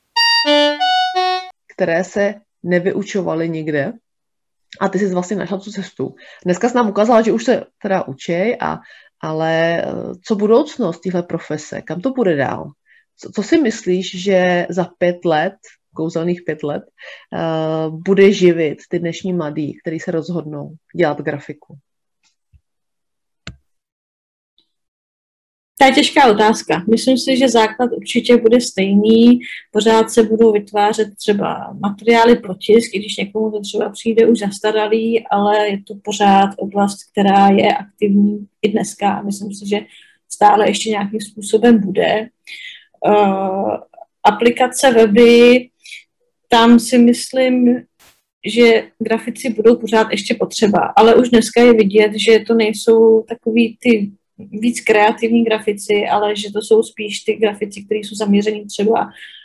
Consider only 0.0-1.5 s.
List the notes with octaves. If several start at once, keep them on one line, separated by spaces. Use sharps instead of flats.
A#5
D4
F#5
F#4